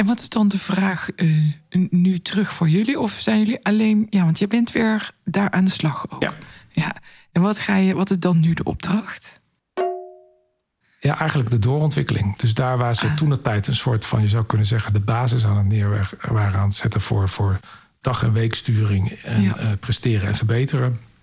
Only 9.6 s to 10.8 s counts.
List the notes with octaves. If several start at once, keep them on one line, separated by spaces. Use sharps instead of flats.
F#4 D#5 F5